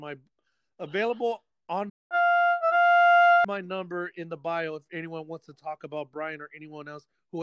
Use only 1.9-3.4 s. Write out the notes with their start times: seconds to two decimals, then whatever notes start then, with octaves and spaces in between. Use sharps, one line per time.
2.13 F5
2.62 E5
2.72 F5